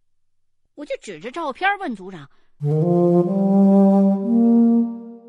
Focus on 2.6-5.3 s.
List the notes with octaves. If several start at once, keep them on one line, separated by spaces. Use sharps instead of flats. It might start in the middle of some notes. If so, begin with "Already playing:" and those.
D3
D#3
F3
G3
A#3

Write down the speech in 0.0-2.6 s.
我就指着照片问组长